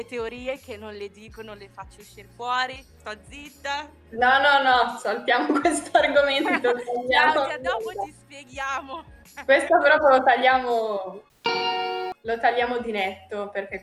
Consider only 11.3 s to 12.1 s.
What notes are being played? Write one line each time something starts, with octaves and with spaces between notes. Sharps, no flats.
F#4 A#4